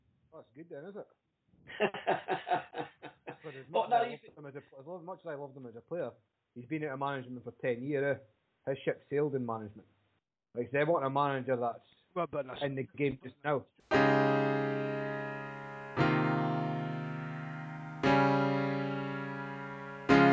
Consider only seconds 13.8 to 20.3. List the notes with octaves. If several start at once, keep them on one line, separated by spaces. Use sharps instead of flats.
C#3 G#3 D#4 G4
C3 D#3 A#3 F4
C#3 G3 C#4
C#3 F3 G#3 C#4 F4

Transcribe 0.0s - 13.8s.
That's good then, is it? But as much, as, him as, a, as much as I loved him as a player, he's been out of management for 10 years. eh? His ship sailed in management. Like, they want a manager that's What about an in the game just now.